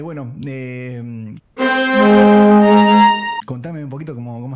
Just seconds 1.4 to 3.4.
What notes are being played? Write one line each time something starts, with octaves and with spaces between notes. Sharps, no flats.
C4 C5 G5
G#3
A#5